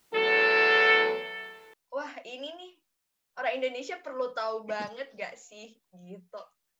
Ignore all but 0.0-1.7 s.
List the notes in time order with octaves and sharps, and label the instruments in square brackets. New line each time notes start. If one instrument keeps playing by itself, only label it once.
[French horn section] E2 A2 F#3 A4